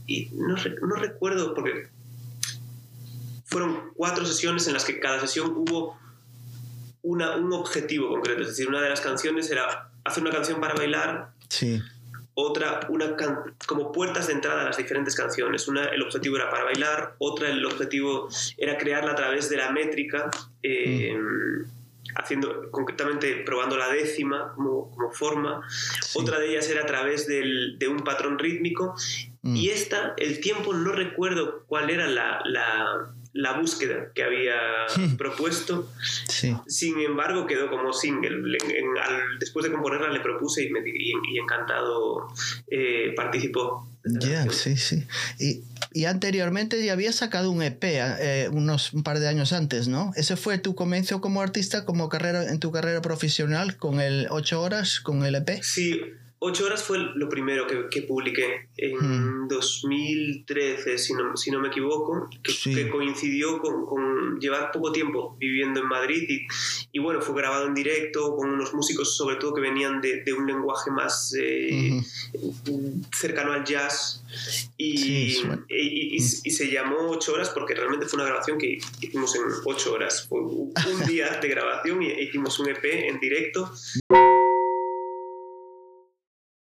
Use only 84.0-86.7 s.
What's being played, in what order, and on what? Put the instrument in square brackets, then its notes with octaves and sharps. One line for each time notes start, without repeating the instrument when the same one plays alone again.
[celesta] F#4 C5 A#5 B6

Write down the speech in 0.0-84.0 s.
y no, no recuerdo porque fueron cuatro sesiones en las que cada sesión hubo una, un objetivo concreto. Es decir, una de las canciones era hacer una canción para bailar, sí. otra una can- como puertas de entrada a las diferentes canciones. Una, el objetivo era para bailar, otra el objetivo era crearla a través de la métrica, eh, haciendo concretamente probando la décima como, como forma. Sí. Otra de ellas era a través del- de un patrón rítmico. Mm. Y esta, el tiempo, no recuerdo cuál era la, la- la búsqueda que había propuesto. Sí. Sin embargo, quedó como single. Le- en- al- después de componerla le propuse y, me, y, y encantado eh, participó. Ya, sí, sí. Y, y anteriormente ya habías sacado un EP eh, unos un par de años antes, ¿no? Ese fue tu comienzo como artista, como carrera en tu carrera profesional con el 8 horas, con el EP. Sí, Ocho horas fue lo primero que, que publiqué en Hmm. 2013, si no, si no me equivoco, que, Sí. que coincidió con, con llevar poco tiempo viviendo en Madrid y, y bueno, fue grabado en directo con unos músicos sobre todo que venían de, de un lenguaje más eh, cercano al jazz y, Sí, suena. y, y- y se llamó Ocho horas porque realmente fue una grabación que hicimos en ocho horas. Fue un día de grabación y hicimos un EP en directo